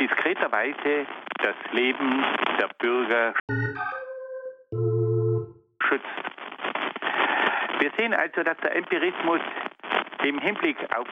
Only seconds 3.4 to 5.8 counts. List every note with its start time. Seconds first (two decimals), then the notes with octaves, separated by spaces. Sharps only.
3.49 A#2 C#4 G#4 A5 F#6 A#6
3.75 F#5 G#5 A5 D6 D#6 G6
3.92 C5
4.72 A#2 F4 A4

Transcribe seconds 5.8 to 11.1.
schützt. Wir sehen also, dass der Empirismus im Hinblick auf